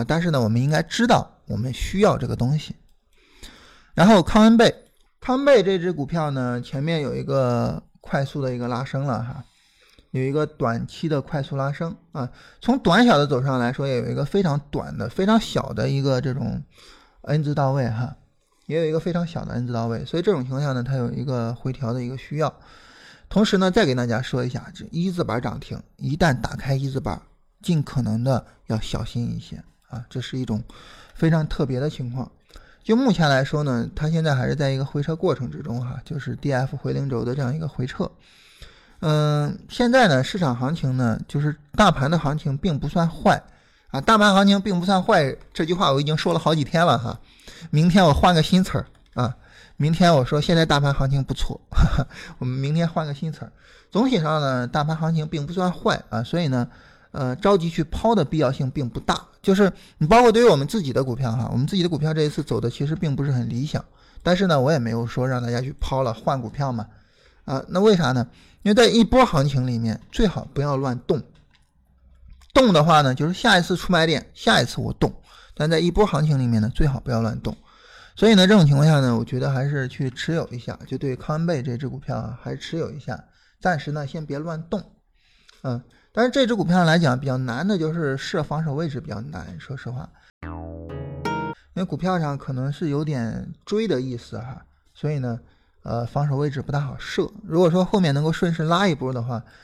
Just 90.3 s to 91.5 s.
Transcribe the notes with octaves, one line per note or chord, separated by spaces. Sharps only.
E2 D4
D#2 C#3
E3 G#3 D#4 A#4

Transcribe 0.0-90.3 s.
但是呢，我们应该知道我们需要这个东西。然后康恩贝，康恩贝这只股票呢，前面有一个快速的一个拉升了哈，有一个短期的快速拉升啊。从短小的走上来说，也有一个非常短的、非常小的一个这种 N 字到位哈，也有一个非常小的 N 字到位。所以这种情况下呢，它有一个回调的一个需要。同时呢，再给大家说一下，这一字板涨停，一旦打开一字板，尽可能的要小心一些啊，这是一种非常特别的情况。就目前来说呢，它现在还是在一个回撤过程之中哈，就是 D F 回零轴的这样一个回撤。嗯，现在呢，市场行情呢，就是大盘的行情并不算坏啊，大盘行情并不算坏，这句话我已经说了好几天了哈。明天我换个新词儿啊。明天我说现在大盘行情不错，我们明天换个新词儿。总体上呢，大盘行情并不算坏啊，所以呢，呃，着急去抛的必要性并不大。就是你包括对于我们自己的股票哈，我们自己的股票这一次走的其实并不是很理想，但是呢，我也没有说让大家去抛了换股票嘛，啊，那为啥呢？因为在一波行情里面最好不要乱动，动的话呢，就是下一次出买点，下一次我动，但在一波行情里面呢，最好不要乱动。所以呢，这种情况下呢，我觉得还是去持有一下，就对康恩贝这只股票啊，还持有一下，暂时呢先别乱动，嗯，但是这只股票来讲比较难的就是设防守位置比较难，说实话，